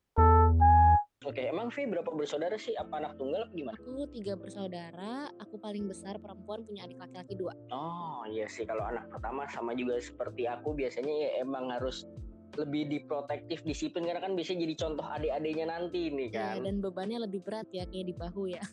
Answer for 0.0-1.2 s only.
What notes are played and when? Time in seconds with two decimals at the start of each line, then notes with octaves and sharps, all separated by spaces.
0.18 E2 A4
0.61 G#5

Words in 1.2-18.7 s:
Oke okay, emang Vi berapa bersaudara sih? Apa anak tunggal apa gimana? Aku tiga bersaudara aku paling besar perempuan punya adik laki-laki dua. Oh iya sih kalau anak pertama sama juga seperti aku biasanya ya emang harus lebih diprotektif disiplin karena kan bisa jadi contoh adik-adiknya nanti nih iya, kan. Ya, dan bebannya lebih berat ya kayak di bahu ya.